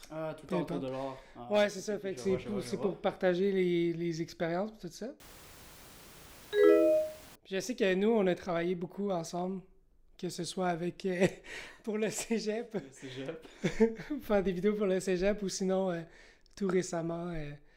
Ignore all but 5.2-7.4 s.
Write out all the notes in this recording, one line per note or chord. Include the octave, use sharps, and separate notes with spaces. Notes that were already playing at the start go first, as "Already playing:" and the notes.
G#4
B4
E4
D#5